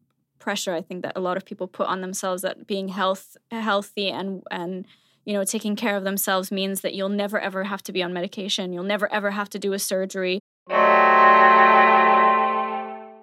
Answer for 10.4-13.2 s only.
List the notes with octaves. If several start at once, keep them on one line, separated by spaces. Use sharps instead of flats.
F#3 A3 G4 C5 D5 D#5 C#6